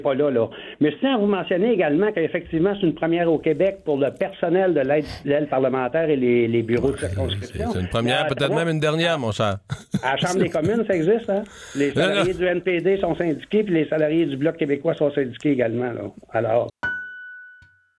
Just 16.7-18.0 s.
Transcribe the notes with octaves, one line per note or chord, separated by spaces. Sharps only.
F#6